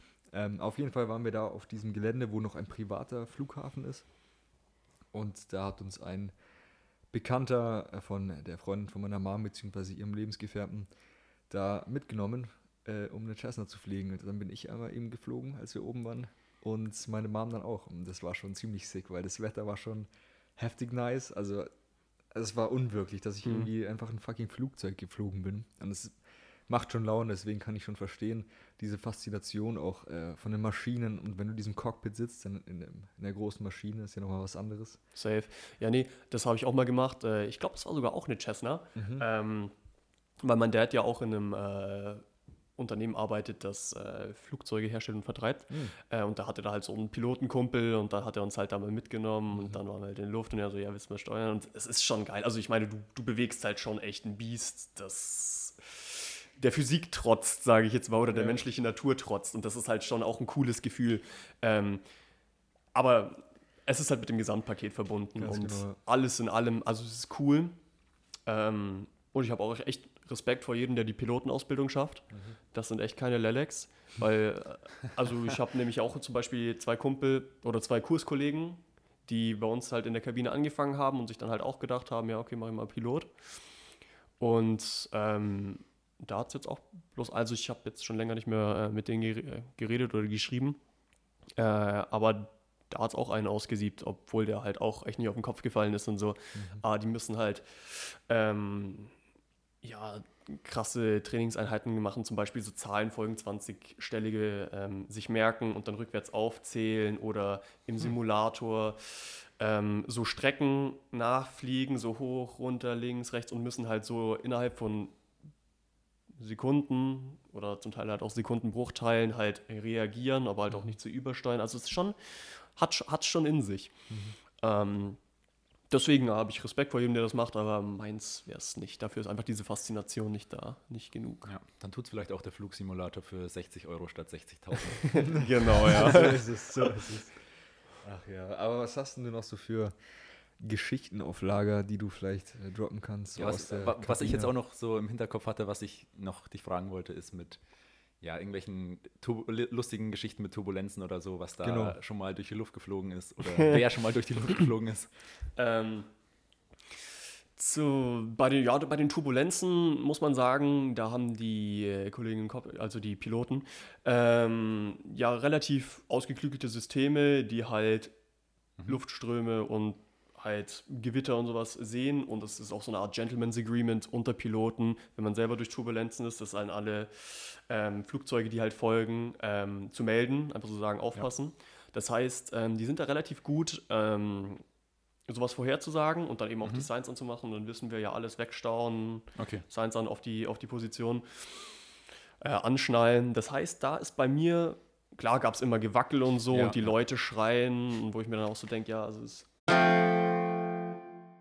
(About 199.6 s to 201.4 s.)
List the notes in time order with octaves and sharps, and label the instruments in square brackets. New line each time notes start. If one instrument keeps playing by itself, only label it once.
[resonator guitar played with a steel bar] F3 A3 C4